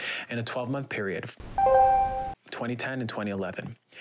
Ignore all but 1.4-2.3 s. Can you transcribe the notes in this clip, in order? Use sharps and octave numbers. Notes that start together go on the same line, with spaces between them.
G5
C5
G5